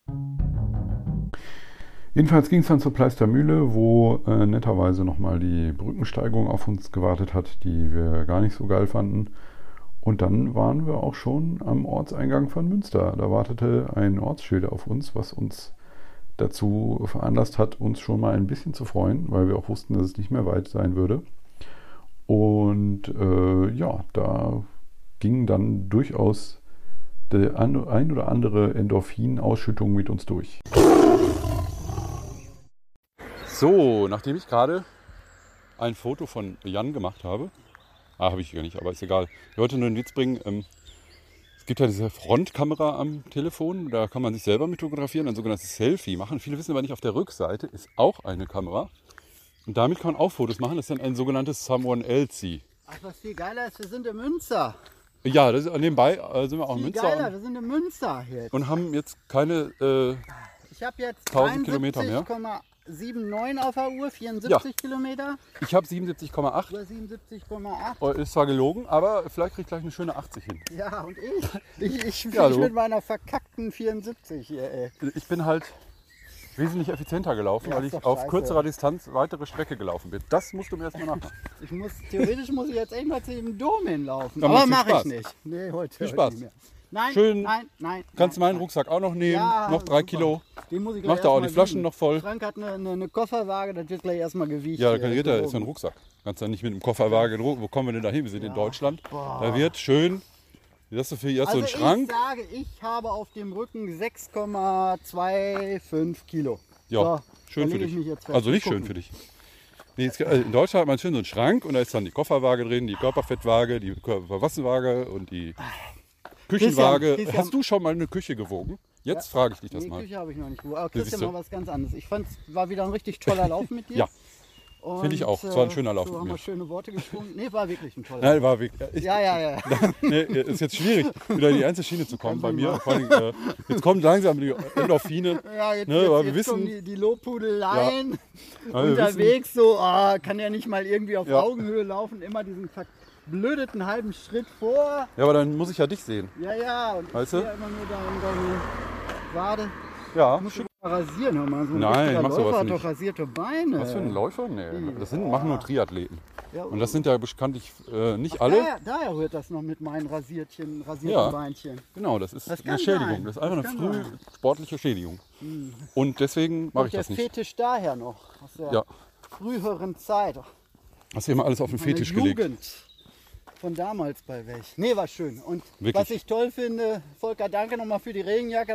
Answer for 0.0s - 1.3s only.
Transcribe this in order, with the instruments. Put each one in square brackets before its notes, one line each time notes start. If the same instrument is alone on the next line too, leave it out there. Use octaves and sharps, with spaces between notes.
[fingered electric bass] C#3
D#1 A#1 F2 D3
F#1 C#2 A2
G1 F2 G#2
G1 G2 B2
A1 D#3 F#3 G3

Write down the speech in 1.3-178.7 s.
Jedenfalls ging es dann zur Pleistermühle, wo äh, netterweise nochmal die Brückensteigung auf uns gewartet hat, die wir gar nicht so geil fanden. Und dann waren wir auch schon am Ortseingang von Münster. Da wartete ein Ortsschild auf uns, was uns dazu veranlasst hat, uns schon mal ein bisschen zu freuen, weil wir auch wussten, dass es nicht mehr weit sein würde. Und äh, ja, da ging dann durchaus der ein, oder andere Endorphin-Ausschüttung mit uns durch. So, nachdem ich gerade ein Foto von Jan gemacht habe, ah, habe ich gar nicht, aber ist egal. Ich wollte nur einen Witz bringen. Ähm, gibt ja diese Frontkamera am Telefon, da kann man sich selber mit fotografieren, ein sogenanntes Selfie machen. Viele wissen aber nicht, auf der Rückseite ist auch eine Kamera. Und damit kann man auch Fotos machen. Das ist dann ein sogenanntes Someone Else. Ach, was viel geiler ist, wir sind in Münster. Ja, das ist, nebenbei äh, sind wir auch in Viel Münster geiler, und, wir sind in Münster jetzt. und haben jetzt keine. Äh, Ich habe jetzt 1000 Kilometer mehr? 7,9 auf der Uhr, 74 Kilometer. Ich habe 77,8. Oder 77,8. Oh, Ist zwar gelogen, aber vielleicht krieg ich gleich eine schöne 80 hin. Ja, und ich, ich, ich, Ja, mit meiner verkackten 74 hier, ey. Ich bin halt wesentlich effizienter gelaufen, Ja, weil ich auf scheiße. kürzerer Distanz weitere Strecke gelaufen bin. Das musst du mir erstmal nachmachen. Ich muss, theoretisch muss ich jetzt echt mal zu dem Dom hinlaufen. Dann Aber mache ich nicht. Nee, heute, Viel heute Spaß. Nein, Schön. nein, nein. Kannst du meinen Rucksack auch noch nehmen, Ja, noch drei super. Kilo. Den muss ich Mach gleich da auch die Flaschen wiegen. noch voll. Frank hat eine, eine, eine Kofferwaage, das wird gleich erstmal gewiegt. Ja, da hier, geht er, ist ja ein. Rucksack. Kannst ja nicht mit einem Kofferwagen, wo kommen wir denn da hin? Wir sind in Deutschland. Da wird schön, hast du für, hier Also einen Schrank. ich sage, ich habe auf dem Rücken 6,25 Kilo. Ja, So, schön für dich. Also nicht schön für dich. Nee, jetzt, äh, in Deutschland hat man schön so einen Schrank und da ist dann die Kofferwaage drin, die Körperfettwaage, die Körperwasserwaage und die Küchenwaage. Christian. Hast du schon mal eine Küche gewogen? Jetzt frage ich dich das Nee, mal. Küche habe ich noch nicht gewogen. Aber Christian, du. mal was ganz anderes. Ich fand es war wieder ein richtig toller Lauf mit dir. Ja, finde ich auch. Es war ein schöner Lauf So mit haben mir. wir schöne Worte geschwungen. Nee, war wirklich ein toller Nein, war wirklich. Ich, Ja, ja, ja. nee, ist jetzt schwierig, wieder in die einzelne Schiene zu kommen bei mir. Allem, äh, jetzt kommt langsam die Endorphine. Ja, jetzt, Ne, jetzt, wir jetzt kommen wissen- die, die Lobhudeleien Ja, unterwegs so, ah, kann ja nicht mal irgendwie auf Ja. Augenhöhe laufen, immer diesen verblödeten halben Schritt vor. Ja, aber dann muss ich ja dich sehen. Ja, ja, und Weißt ich du? sehe immer nur da in deine Wade. Ja, Muss ich mal rasieren, hör mal. So ein Nein, mach sowas Läufer hat nicht. doch rasierte Beine. Was für ein Läufer? Nee, das sind, machen nur Triathleten. Ja, Und das sind ja bekanntlich äh, nicht Daher, alle. daher rührt das noch mit meinen rasiertchen, rasierten Ja. Beinchen. Genau, das ist Das eine Schädigung. sein. Das ist einfach Das eine früh sein. Hm. sportliche Schädigung. Und deswegen mache ich der das nicht. Fetisch daher noch, aus der Ja. früheren Zeit. Hast du immer alles auf den Fetisch gelegt. Von damals bei welch. Nee, war schön. Und Wirklich. was ich toll finde, Volker, danke nochmal für die Regenjacke.